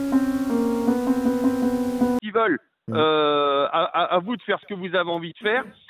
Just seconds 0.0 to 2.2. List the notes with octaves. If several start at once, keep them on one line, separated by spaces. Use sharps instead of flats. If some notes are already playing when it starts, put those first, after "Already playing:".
Already playing: C#4
C4
A#3
B3
C4
B3
C4
B3
B3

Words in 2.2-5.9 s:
qu'ils veulent. Mhm. Euh, à, vous de faire ce que vous avez envie de faire.